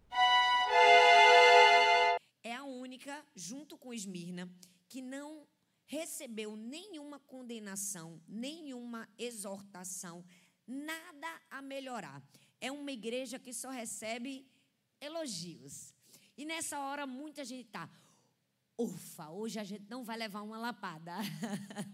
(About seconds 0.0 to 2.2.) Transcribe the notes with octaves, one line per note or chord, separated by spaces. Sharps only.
F#5 B5
G#4 B4 F5 A5 F#6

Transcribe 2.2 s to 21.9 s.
é a única, junto com Esmirna, que não recebeu nenhuma condenação, nenhuma exortação, nada a melhorar. É uma igreja que só recebe elogios. E nessa hora muita gente está, ufa, hoje a gente não vai levar uma lapada.